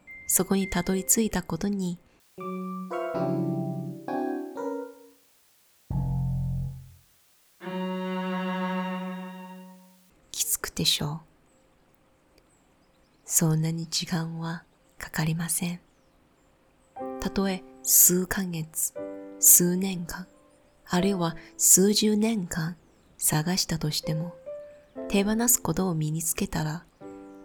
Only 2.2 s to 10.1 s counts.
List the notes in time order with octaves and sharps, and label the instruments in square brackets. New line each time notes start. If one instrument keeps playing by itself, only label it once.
[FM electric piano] F#3 D6
F4 B4 C5 E5 C#6 F6
C#3 F3 F#3 D4 E4 G4
C4 D4 E4 F#4 G5 G#5
C#4 A#4 B4
[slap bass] F1
[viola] F#3 A#5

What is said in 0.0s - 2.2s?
そこにたどり着いたことに